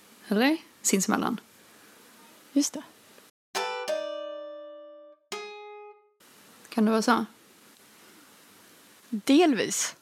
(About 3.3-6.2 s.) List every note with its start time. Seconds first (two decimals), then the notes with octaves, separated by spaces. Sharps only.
3.55 G4 A4 B4 A5
3.88 D#4 D5
5.32 G#4